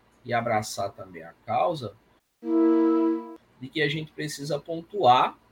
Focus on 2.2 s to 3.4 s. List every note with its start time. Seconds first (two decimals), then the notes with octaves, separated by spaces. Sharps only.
2.44 A#3 E4